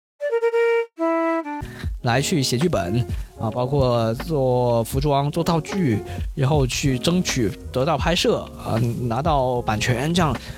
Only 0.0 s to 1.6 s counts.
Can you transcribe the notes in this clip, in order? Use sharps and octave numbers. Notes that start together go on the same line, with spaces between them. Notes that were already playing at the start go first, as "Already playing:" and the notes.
D5
A#4
A#4
A#4
E4
D4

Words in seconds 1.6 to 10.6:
来去写剧本啊，包括做服装、做道具，然后去争取得到拍摄啊，拿到版权这样。